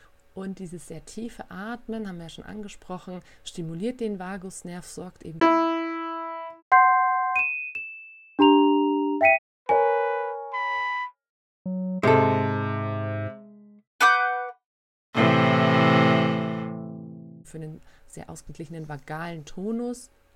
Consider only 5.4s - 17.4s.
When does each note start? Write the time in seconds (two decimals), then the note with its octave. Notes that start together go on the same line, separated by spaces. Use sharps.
5.41 E4
6.72 F#5 C6 G6 C7
7.36 D#7 E7
7.75 E7
8.39 D4 G4 A#5 F7
9.21 E5 G5 B6 C#7 D#7
9.69 A#4 B4 C#5 G#5
10.53 B5
11.66 F#3
12.03 G#2 C3 G#3 A4
14.01 B4 F#5 D6 G6
15.14 A2 C3 E3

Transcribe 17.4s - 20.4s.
für einen sehr ausgeglichenen vagalen Tonus,